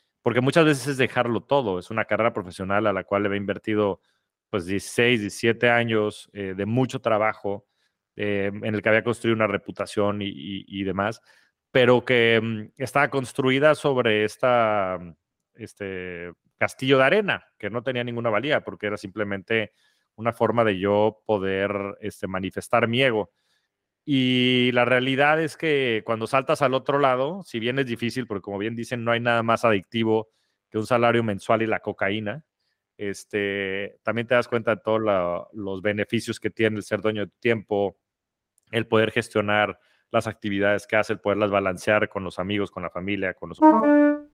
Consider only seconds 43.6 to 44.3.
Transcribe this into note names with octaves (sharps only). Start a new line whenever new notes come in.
D#4
A3
D4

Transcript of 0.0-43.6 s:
porque muchas veces es dejarlo todo, es una carrera profesional a la cual le he invertido pues 16, 17 años eh, de mucho trabajo eh, en el que había construido una reputación y demás pero que mm, estaba construida sobre esta, este castillo de arena, que no tenía ninguna valía, porque era simplemente una forma de yo poder este, manifestar mi ego. Y la realidad es que cuando saltas al otro lado, si bien es difícil, porque como bien dicen, no hay nada más adictivo que un salario mensual y la cocaína, este, también te das cuenta de todos los beneficios que tiene el ser dueño de tiempo, el poder gestionar las actividades que hace, el poderlas balancear con los amigos, con la familia, con los